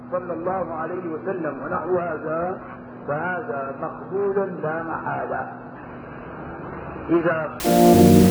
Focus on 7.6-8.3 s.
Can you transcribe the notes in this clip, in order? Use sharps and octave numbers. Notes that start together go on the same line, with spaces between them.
F3 A#3 D4 F4
F#2 D#3 F#3 A#3